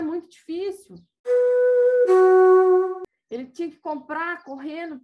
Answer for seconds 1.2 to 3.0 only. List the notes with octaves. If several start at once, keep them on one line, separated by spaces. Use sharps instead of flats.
B4
F#4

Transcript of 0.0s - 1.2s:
muito difícil.